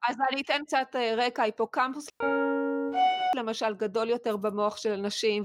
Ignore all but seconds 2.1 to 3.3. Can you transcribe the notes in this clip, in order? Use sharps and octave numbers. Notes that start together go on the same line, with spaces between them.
C#4 A#4
F#5